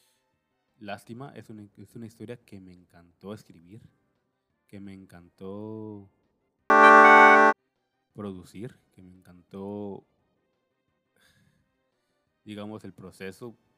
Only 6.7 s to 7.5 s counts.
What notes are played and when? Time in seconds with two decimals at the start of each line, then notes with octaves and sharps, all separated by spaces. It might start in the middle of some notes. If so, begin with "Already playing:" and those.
Already playing: A3 D4 G4
6.83 G5
7.04 F#5